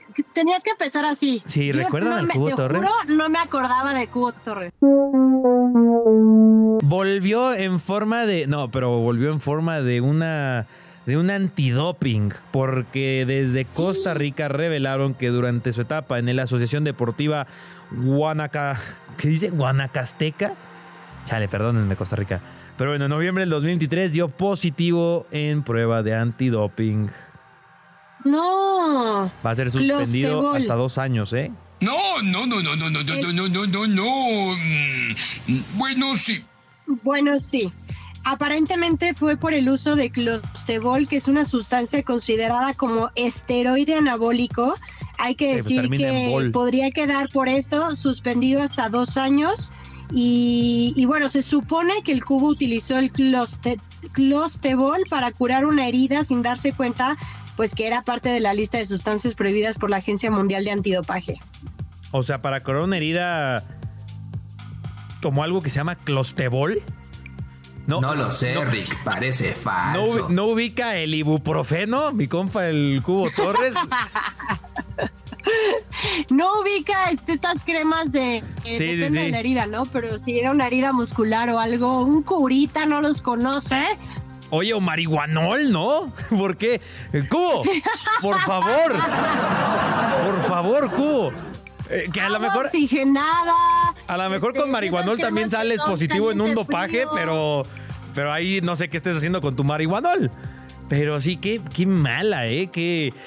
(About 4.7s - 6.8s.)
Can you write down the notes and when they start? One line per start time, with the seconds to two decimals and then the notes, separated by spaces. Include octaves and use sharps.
4.82 C#4
5.13 C4
5.44 B3
5.75 A#3
6.05 A3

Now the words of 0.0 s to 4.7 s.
tenías que empezar así. Sí, ¿recuerdan al Cubo Torres? no me acordaba de Cubo Torres.